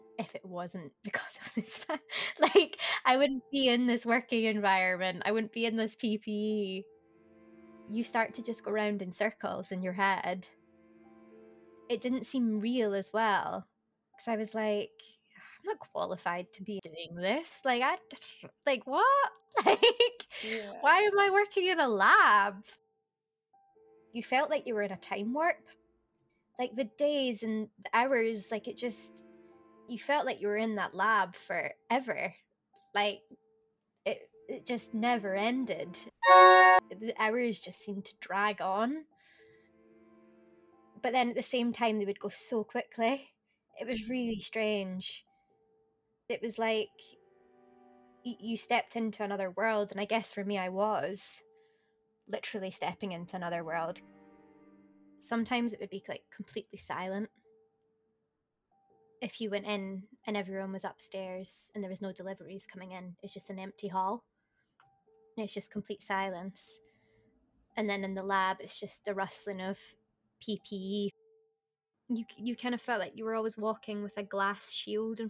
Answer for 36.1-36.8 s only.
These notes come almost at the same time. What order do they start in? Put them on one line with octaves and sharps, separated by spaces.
A#5 C#5 F#4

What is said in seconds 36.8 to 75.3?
The hours just seemed to drag on. But then at the same time, they would go so quickly. It was really strange. It was like you stepped into another world, and I guess for me, I was literally stepping into another world sometimes it would be like completely silent if you went in and everyone was upstairs and there was no deliveries coming in, it's just an empty hall. It's just complete silence. And then in the lab, it's just the rustling of PPE. You you kind of felt like you were always walking with a glass shield in